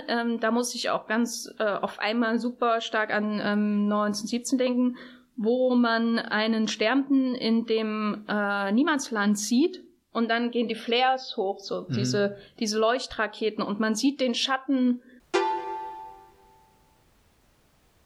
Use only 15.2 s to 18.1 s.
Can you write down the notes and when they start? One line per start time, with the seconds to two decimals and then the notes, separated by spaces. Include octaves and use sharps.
15.34 F4 G4 B4 G5 A5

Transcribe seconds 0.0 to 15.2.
ähm, da muss ich auch ganz äh, auf einmal super stark an ähm, 1917 denken, wo man einen Sterbenden in dem äh, Niemandsland sieht und dann gehen die Flares hoch, so mhm. diese, diese Leuchtraketen und man sieht den Schatten